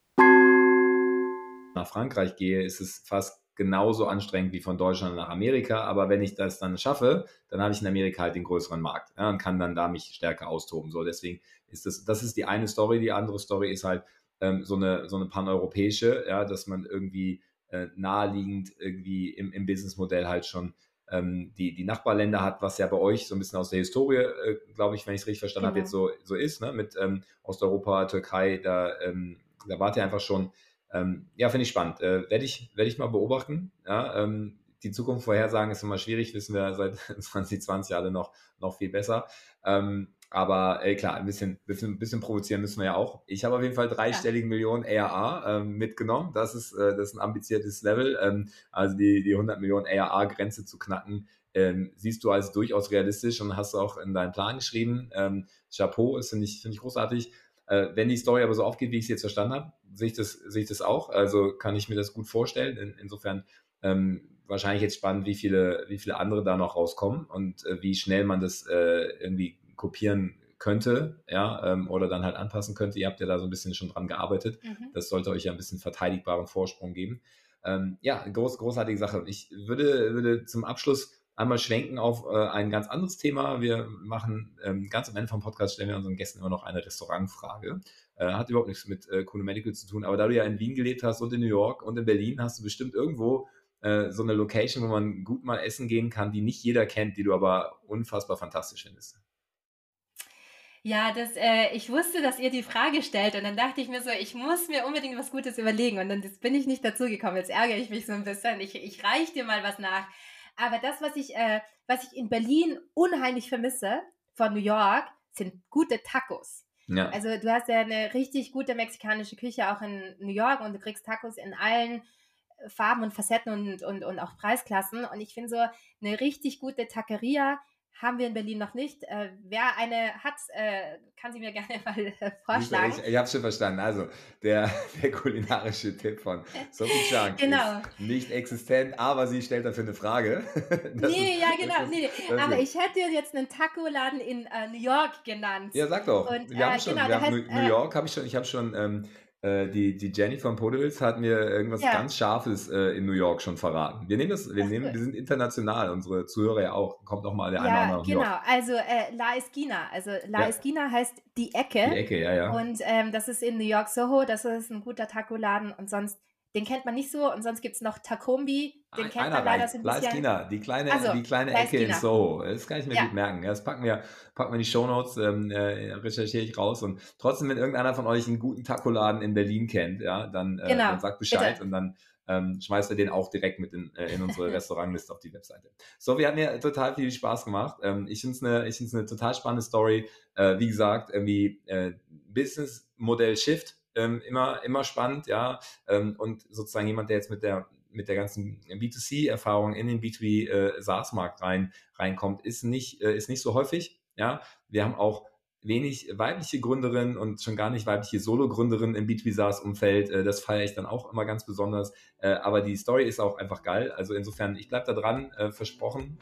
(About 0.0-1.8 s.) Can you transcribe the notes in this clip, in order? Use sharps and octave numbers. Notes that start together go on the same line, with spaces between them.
C4 F#4 A5 C6 G#6 C7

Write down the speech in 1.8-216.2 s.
nach Frankreich gehe, ist es fast genauso anstrengend wie von Deutschland nach Amerika. Aber wenn ich das dann schaffe, dann habe ich in Amerika halt den größeren Markt ja, und kann dann da mich stärker austoben. So, deswegen ist das, das ist die eine Story. Die andere Story ist halt ähm, so eine so eine paneuropäische, ja, dass man irgendwie äh, naheliegend irgendwie im, im Businessmodell halt schon ähm, die, die Nachbarländer hat, was ja bei euch so ein bisschen aus der Historie, äh, glaube ich, wenn ich es richtig verstanden genau. habe, jetzt so, so ist, ne? mit ähm, Osteuropa, Türkei, da, ähm, da wart ihr einfach schon ähm, ja, finde ich spannend. Äh, Werde ich, werd ich mal beobachten. Ja, ähm, die Zukunft vorhersagen ist immer schwierig, wissen wir seit 2020 alle noch, noch viel besser. Ähm, aber ey, klar, ein bisschen, bisschen, bisschen provozieren müssen wir ja auch. Ich habe auf jeden Fall dreistelligen ja. Millionen ARA ähm, mitgenommen. Das ist, äh, das ist ein ambitioniertes Level. Ähm, also die, die 100 Millionen ARA-Grenze zu knacken, ähm, siehst du als durchaus realistisch und hast auch in deinen Plan geschrieben. Ähm, Chapeau, ist finde ich, finde ich großartig. Äh, wenn die Story aber so aufgeht, wie ich es jetzt verstanden habe, sehe ich das, sehe ich das auch. Also kann ich mir das gut vorstellen. In, insofern ähm, wahrscheinlich jetzt spannend, wie viele, wie viele andere da noch rauskommen und äh, wie schnell man das äh, irgendwie kopieren könnte, ja, ähm, oder dann halt anpassen könnte. Ihr habt ja da so ein bisschen schon dran gearbeitet. Mhm. Das sollte euch ja ein bisschen verteidigbaren Vorsprung geben. Ähm, ja, groß, großartige Sache. Ich würde, würde zum Abschluss einmal schwenken auf äh, ein ganz anderes Thema. Wir machen ähm, ganz am Ende vom Podcast stellen wir unseren Gästen immer noch eine Restaurantfrage. Äh, hat überhaupt nichts mit äh, Kuno Medical zu tun, aber da du ja in Wien gelebt hast und in New York und in Berlin, hast du bestimmt irgendwo äh, so eine Location, wo man gut mal essen gehen kann, die nicht jeder kennt, die du aber unfassbar fantastisch findest. Ja, das, äh, ich wusste, dass ihr die Frage stellt und dann dachte ich mir so, ich muss mir unbedingt was Gutes überlegen und dann bin ich nicht dazu gekommen. Jetzt ärgere ich mich so ein bisschen. Ich, ich reich dir mal was nach. Aber das, was ich, äh, was ich in Berlin unheimlich vermisse von New York, sind gute Tacos. Ja. Also du hast ja eine richtig gute mexikanische Küche auch in New York und du kriegst Tacos in allen Farben und Facetten und, und, und auch Preisklassen. Und ich finde so eine richtig gute Taqueria haben wir in Berlin noch nicht. Äh, wer eine hat, äh, kann sie mir gerne mal äh, vorschlagen. Ich, ich habe schon verstanden. Also der, der kulinarische Tipp von Sophie Chang genau. ist nicht existent, aber sie stellt dafür eine Frage. Das nee, ist, ja genau. Ist, nee. Aber ich hätte jetzt einen Taco-Laden in äh, New York genannt. Ja, sag doch. Und, wir haben äh, schon, genau, wir haben heißt, New York habe ich schon, ich habe schon ähm, äh, die, die Jenny von Podels hat mir irgendwas ja. ganz Scharfes äh, in New York schon verraten. Wir nehmen das, wir nehmen, wir sind international, unsere Zuhörer ja auch. Kommt noch mal der ja, nach New York. Genau, also äh, La Esquina. Also La ja. Esquina heißt die Ecke. Die Ecke, ja, ja. Und ähm, das ist in New York Soho, das ist ein guter Taco-Laden und sonst den kennt man nicht so und sonst gibt's noch Takombi, den ein, kennt man leider so ein bisschen. Laiskina, die kleine, also, die kleine Ecke in Soho. Das kann ich mir ja. gut merken. Das packen wir, packen wir in die Shownotes, ähm, äh, recherchiere ich raus und trotzdem, wenn irgendeiner von euch einen guten Taco-Laden in Berlin kennt, ja, dann, äh, genau. dann sagt Bescheid Bitte. und dann ähm, schmeißt er den auch direkt mit in, äh, in unsere Restaurantliste auf die Webseite. So, wir hatten ja total viel Spaß gemacht. Ähm, ich finde es eine, ich finde es eine total spannende Story. Äh, wie gesagt, irgendwie äh, Business Modell Shift ähm, immer, immer spannend, ja. Ähm, und sozusagen jemand, der jetzt mit der, mit der ganzen B2C-Erfahrung in den B2B äh, SaaS-Markt rein, reinkommt, ist nicht, äh, ist nicht so häufig, ja. Wir haben auch wenig weibliche Gründerinnen und schon gar nicht weibliche Solo-Gründerinnen im B2B SaaS-Umfeld. Äh, das feiere ich dann auch immer ganz besonders. Äh, aber die Story ist auch einfach geil. Also insofern, ich bleib da dran, äh, versprochen.